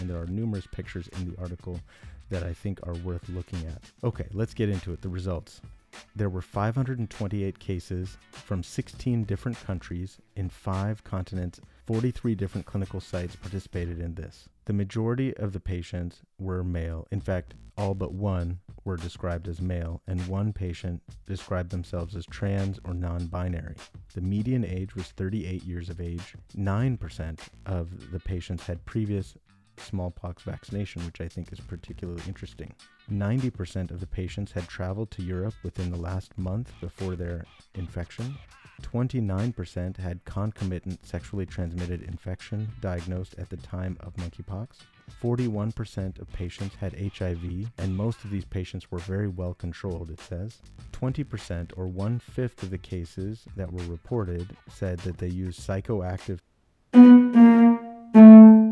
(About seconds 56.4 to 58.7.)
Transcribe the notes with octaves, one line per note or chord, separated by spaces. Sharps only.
B3
A#3
A3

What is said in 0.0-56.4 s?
And there are numerous pictures in the article that I think are worth looking at. Okay, let's get into it. The results. There were 528 cases from 16 different countries in five continents. 43 different clinical sites participated in this. The majority of the patients were male. In fact, all but one were described as male, and one patient described themselves as trans or non binary. The median age was 38 years of age. 9% of the patients had previous smallpox vaccination, which I think is particularly interesting. 90% of the patients had traveled to Europe within the last month before their infection. 29% had concomitant sexually transmitted infection diagnosed at the time of monkeypox. 41% of patients had HIV, and most of these patients were very well controlled, it says. 20%, or one fifth of the cases that were reported, said that they used psychoactive